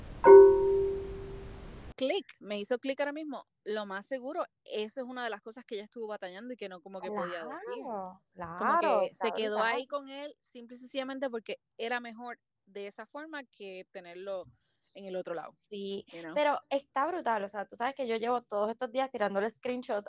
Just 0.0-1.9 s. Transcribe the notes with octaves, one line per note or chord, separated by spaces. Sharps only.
F4 G4 C5 A#5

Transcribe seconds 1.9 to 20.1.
Clic, me hizo clic ahora mismo. Lo más seguro, eso es una de las cosas que ella estuvo batallando y que no como que podía decir. Claro, Como claro, que está se quedó ahí con él simple y sencillamente porque era mejor de esa forma que tenerlo en el otro lado. Sí, you know? pero está brutal, o sea, tú sabes que yo llevo todos estos días tirándole screenshot